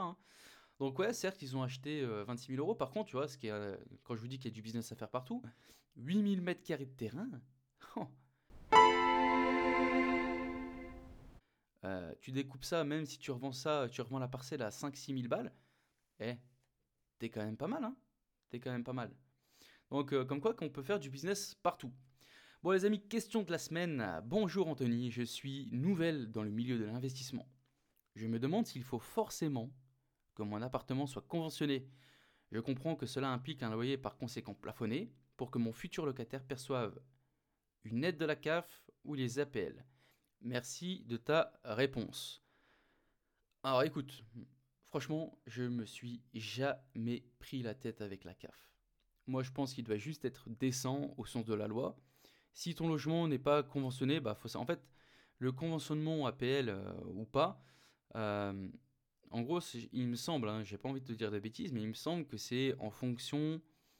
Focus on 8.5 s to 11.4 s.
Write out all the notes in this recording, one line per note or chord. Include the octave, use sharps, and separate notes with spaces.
C4 F4 A4 C5 B5